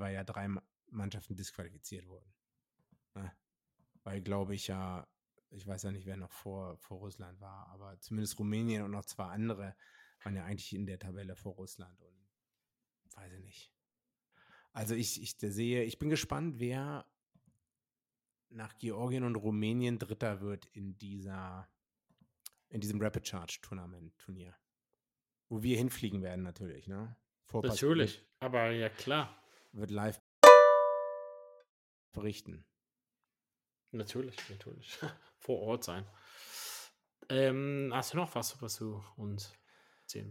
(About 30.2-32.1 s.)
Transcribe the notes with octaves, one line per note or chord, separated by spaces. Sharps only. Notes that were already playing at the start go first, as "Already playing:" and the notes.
B4 D5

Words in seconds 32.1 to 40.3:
berichten. Natürlich, natürlich. Vor Ort sein. Ähm, hast du noch was, was du uns erzählen